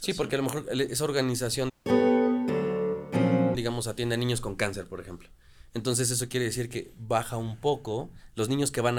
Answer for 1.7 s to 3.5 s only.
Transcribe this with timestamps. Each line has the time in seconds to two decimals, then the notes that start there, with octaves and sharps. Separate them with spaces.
1.86 B3 G4 A4 C#5
2.48 D2 D3 F#3
3.12 A#2 F3 F#3 C4 C#4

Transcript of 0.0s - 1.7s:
Sí, porque a lo mejor esa organización,